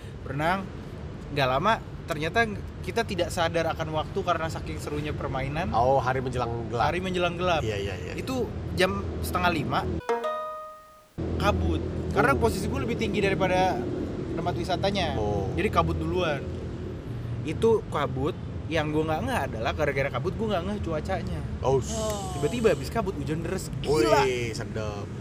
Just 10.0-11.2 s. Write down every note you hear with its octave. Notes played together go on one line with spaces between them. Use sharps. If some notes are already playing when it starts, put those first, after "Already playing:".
Already playing: B4
A#3
D#5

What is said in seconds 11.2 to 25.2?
kabut karena Oh. posisi gue lebih tinggi daripada tempat wisatanya Oh. jadi kabut duluan itu kabut yang gue nggak ngeh adalah gara-gara kabut gue nggak ngeh cuacanya Oh. tiba-tiba habis kabut hujan deres gila Wih, sedap.